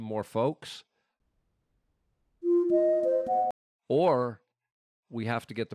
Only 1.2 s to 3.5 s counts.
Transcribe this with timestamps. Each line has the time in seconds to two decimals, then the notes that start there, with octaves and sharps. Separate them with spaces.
2.44 F4
2.71 D#5
3.04 C5
3.28 F#5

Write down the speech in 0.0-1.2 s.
more folks